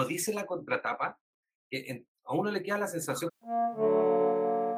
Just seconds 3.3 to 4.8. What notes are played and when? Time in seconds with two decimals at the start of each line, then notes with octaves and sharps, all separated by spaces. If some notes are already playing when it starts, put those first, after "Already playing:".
3.44 A#3
3.74 D3 F#3 A3
3.89 A3
4.04 A#3
4.19 A#3
4.36 A#3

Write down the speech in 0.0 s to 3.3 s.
dice la contratapa, que a uno le queda la sensación